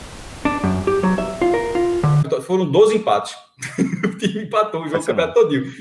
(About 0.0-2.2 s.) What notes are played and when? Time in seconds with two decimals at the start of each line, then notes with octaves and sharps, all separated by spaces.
0.45 D4
0.64 F#2
0.87 G4
1.03 F#3
1.18 E5
1.42 F4
1.54 A#4
1.75 F4
2.03 D3